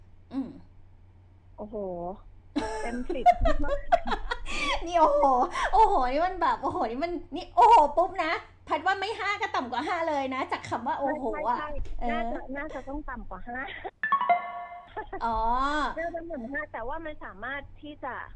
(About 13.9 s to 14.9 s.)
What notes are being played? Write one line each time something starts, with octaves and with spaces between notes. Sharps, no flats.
A6
C#6
B5
F5